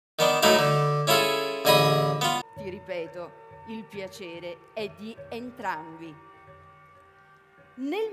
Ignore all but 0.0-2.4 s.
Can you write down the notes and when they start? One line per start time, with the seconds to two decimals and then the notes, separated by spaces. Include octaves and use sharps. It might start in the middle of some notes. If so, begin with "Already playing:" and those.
0.19 D#3 B3 D4
0.43 A2 F#3 A3 D#4 E4 F5
0.59 D3
1.07 C#4 E4 F4 G#4 A4
1.65 A1 D3 G#4 D#5 B5 D#6
2.21 B3 F4